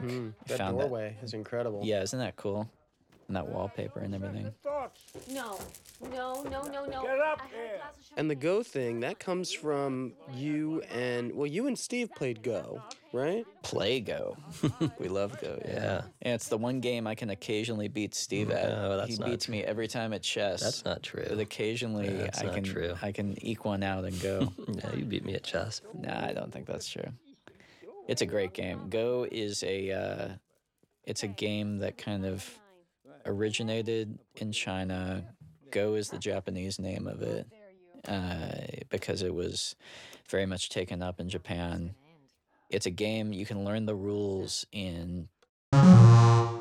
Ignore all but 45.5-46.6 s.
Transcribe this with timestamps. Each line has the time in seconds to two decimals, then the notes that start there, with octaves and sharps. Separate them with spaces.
45.73 C#3
45.83 F#3
45.93 A#2